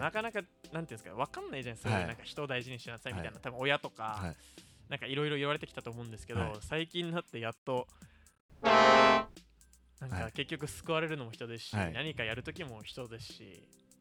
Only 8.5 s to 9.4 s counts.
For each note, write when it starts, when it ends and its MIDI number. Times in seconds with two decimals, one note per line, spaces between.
8.64 9.16 44
8.64 9.16 48
8.64 9.16 57
8.64 9.16 58
8.64 9.16 60
8.64 9.16 68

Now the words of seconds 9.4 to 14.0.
なんはい。か結局救われるのも人ですし、はい。何かやる時も人ですし、